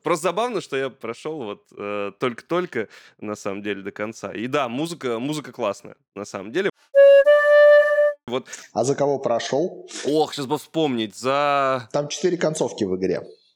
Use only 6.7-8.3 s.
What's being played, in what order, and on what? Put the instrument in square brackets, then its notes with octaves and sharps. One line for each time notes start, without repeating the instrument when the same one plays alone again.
[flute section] C#5
D5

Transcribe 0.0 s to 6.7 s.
Просто забавно, что я прошел вот э, только-только, на самом деле, до конца. И да, музыка, музыка классная, на самом деле.